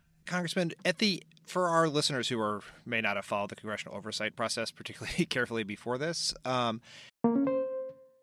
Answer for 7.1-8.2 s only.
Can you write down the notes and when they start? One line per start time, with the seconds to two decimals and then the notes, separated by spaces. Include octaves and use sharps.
7.24 A#3
7.36 C#4
7.47 C5